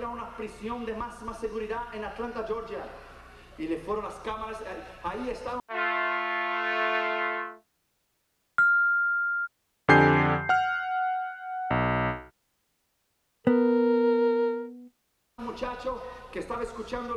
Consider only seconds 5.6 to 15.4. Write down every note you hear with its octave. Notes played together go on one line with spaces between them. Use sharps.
A3 F4
F6
F2 D3 G4 G#5 G6 C7
F#5 F6
B1
B3 A#4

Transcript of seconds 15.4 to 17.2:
un muchacho que estaba escuchando